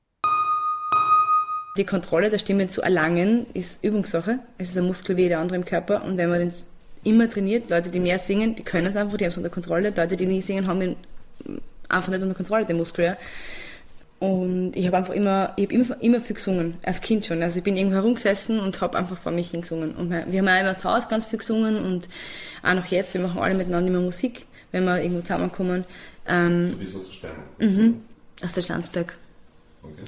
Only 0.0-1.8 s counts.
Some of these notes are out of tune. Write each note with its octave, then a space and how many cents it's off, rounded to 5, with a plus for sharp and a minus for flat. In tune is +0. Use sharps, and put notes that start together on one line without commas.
D#6 -15
D#6 -5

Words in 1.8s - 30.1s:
die Kontrolle der Stimme zu erlangen, ist Übungssache. Es ist ein Muskel wie jeder andere im Körper und wenn man den immer trainiert, Leute, die mehr singen, die können es einfach, die haben es unter Kontrolle. Leute, die nie singen, haben ihn einfach nicht unter Kontrolle, den Muskel. Ja. Und ich habe einfach immer, ich habe immer, immer viel gesungen, als Kind schon. Also ich bin irgendwo herumgesessen und habe einfach vor mich hingesungen. Und wir wir haben auch immer zu Hause ganz viel gesungen und auch noch jetzt, wir machen alle miteinander immer Musik, wenn wir irgendwo zusammenkommen. Ähm, Du bist aus der Steiermark. Mhm. aus der Schlanzberg. Okay.